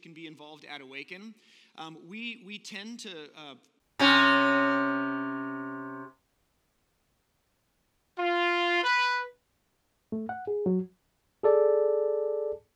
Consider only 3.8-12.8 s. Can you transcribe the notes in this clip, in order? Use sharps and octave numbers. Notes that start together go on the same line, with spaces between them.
C3 C#4
F4
B4
A3
F#5
G#4
F#3
G#4 A4 D5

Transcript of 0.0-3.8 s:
can be involved at Awaken. Um, we, we tend to uh,